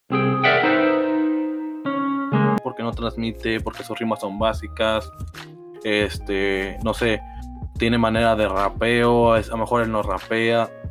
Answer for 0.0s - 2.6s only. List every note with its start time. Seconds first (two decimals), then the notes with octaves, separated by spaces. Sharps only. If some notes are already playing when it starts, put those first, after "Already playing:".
0.10 C2 C4 G#4 G5
0.44 A#4 C#5 D5 E5 F#5 G5
0.63 D#4 B4 C5 E5
1.86 C#4
2.32 C#3 G#3 A#3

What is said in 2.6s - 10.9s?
Porque no transmite, porque sus rimas son básicas. Este, no sé, tiene manera de rapeo, a lo mejor él no rapea.